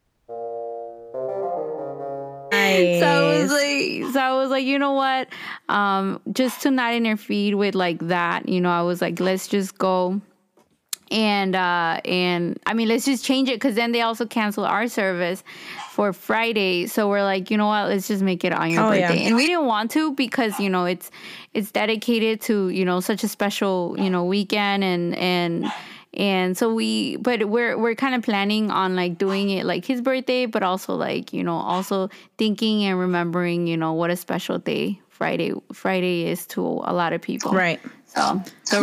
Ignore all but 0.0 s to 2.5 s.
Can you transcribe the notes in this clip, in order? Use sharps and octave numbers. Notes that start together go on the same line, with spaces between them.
A#2
C3
G3
F3
D#3
C#3
C#3